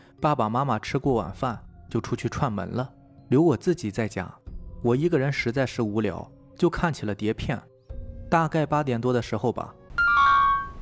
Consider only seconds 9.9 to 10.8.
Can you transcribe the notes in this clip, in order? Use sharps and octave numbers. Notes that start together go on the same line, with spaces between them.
F6
D6
C#6
G6